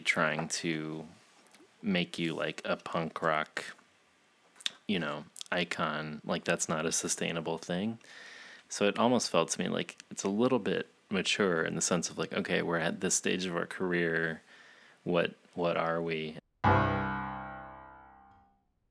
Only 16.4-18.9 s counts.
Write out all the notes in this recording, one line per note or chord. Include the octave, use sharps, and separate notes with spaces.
C2 G2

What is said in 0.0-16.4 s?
trying to make you like a punk rock, you know, icon. Like that's not a sustainable thing. So it almost felt to me like it's a little bit mature in the sense of like, okay, we're at this stage of our career. What what are we